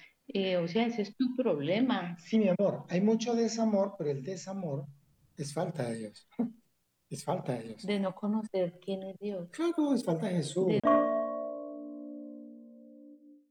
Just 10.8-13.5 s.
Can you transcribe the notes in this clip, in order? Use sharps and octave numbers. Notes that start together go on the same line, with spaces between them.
A#3 D4 C5 D5 E5 C#6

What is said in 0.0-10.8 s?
eh, o sea, ese es tu problema Sí, mi amor, hay mucho desamor, pero el desamor es falta de Dios. Es falta de Dios. de no conocer quién es Dios, Claro, es falta de de Jesús.